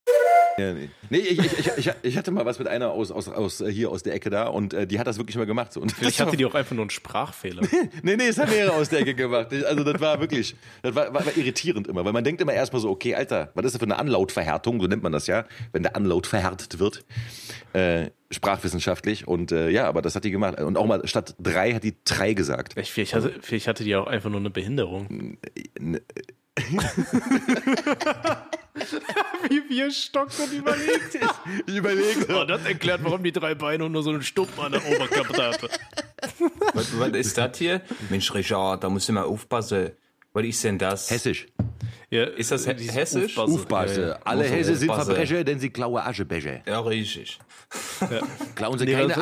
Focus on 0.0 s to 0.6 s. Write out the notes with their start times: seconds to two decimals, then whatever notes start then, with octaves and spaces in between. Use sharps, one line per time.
0.07 B4
0.13 D5
0.19 B4
0.25 F5